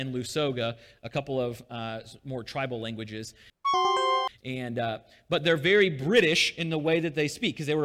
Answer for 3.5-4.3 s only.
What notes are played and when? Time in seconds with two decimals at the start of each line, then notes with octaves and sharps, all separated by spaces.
3.65 C#6
3.74 F#4 C6
3.85 G4
3.97 C5